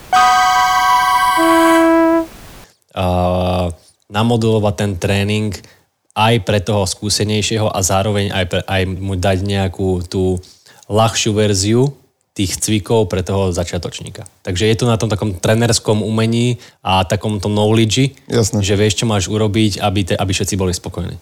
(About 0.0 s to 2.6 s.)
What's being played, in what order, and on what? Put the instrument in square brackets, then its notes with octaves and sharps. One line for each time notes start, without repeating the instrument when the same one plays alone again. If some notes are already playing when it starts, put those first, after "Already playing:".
[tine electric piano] F#5 D#6 [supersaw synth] B5 C#6 G6
[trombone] E4